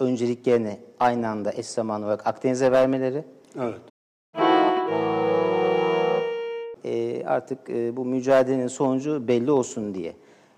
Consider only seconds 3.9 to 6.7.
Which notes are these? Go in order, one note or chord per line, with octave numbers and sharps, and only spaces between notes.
D#3 F3 A3 E4 F#4
A2 E3 F#3 A#4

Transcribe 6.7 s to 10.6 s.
E, artık e, bu mücadelenin sonucu belli olsun diye.